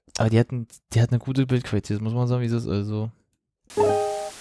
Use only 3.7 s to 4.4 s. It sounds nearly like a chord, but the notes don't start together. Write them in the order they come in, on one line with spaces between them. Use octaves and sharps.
G#4 A5 E5 D#5 G5